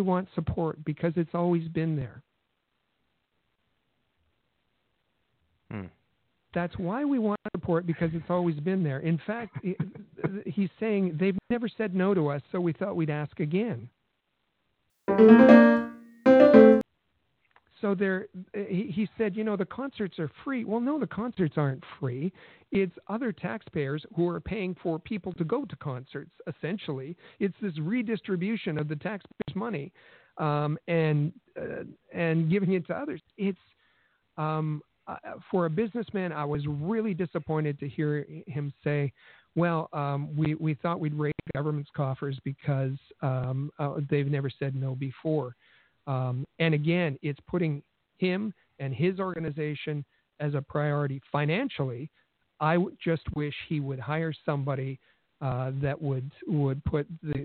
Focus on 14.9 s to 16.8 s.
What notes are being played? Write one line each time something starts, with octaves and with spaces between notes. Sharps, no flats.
G3
A3
A#3
C4
A#3 D4
C4
D4
A3 C4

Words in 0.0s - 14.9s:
want support because it's always been there." Hmm. That's why we want to support because it's always been there. In fact, he's saying they've never said no to us, so we thought we'd ask again.